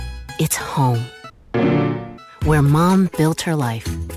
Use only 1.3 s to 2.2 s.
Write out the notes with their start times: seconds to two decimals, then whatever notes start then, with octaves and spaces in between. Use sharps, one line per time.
1.54 A#2
1.58 F#3
1.63 D3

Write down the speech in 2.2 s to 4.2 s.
where mom built her life